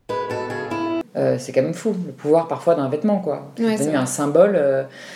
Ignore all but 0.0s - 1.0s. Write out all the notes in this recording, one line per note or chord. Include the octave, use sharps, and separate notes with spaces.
G#3 B4
B2 A4
C#3 G#4
C#3 E4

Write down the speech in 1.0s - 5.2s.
Euh, c'est quand même fou, le pouvoir parfois d'un vêtement, quoi. C'est devenu un symbole euh,